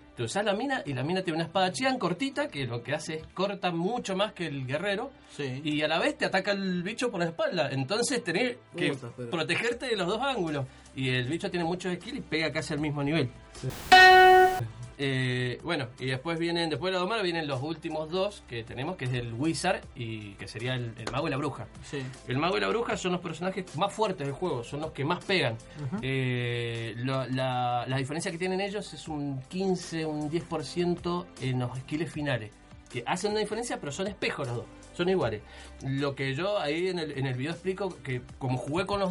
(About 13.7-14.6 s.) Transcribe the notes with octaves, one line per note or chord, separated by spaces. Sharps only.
F#4